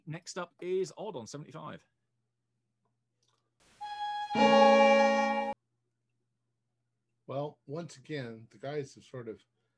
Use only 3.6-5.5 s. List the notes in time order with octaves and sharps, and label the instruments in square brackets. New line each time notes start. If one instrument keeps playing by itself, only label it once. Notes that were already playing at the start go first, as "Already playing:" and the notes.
[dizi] G#5
[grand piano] A3 C#4 [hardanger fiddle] A#4 C#5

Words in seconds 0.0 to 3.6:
Next up is Odd on 75.